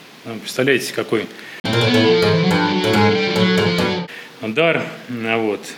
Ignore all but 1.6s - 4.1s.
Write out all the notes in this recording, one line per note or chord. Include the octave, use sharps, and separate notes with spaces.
A2 C4
A#2
A2
B3
A2
E3
F3
G#2
E3
F#3
G2 F3
G3
F#3
A2
G#2 G#3
G#3
G3
F3
A2 F#3
G#2 F#3
F3
G2 F#3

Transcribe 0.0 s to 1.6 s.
Ну, представляете, какой